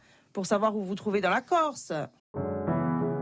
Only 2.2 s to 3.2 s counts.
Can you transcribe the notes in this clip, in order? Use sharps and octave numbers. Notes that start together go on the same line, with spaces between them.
F#2 D3 G#3
C#3 E3 B3 E4
C#3 E3 B3 E4